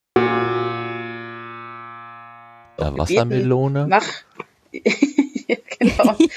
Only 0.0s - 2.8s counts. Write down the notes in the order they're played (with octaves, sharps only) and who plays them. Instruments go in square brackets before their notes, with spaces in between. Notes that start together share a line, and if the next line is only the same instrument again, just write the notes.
[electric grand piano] A#2 [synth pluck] F#4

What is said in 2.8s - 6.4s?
oft Wassermelone. Mach. Genau.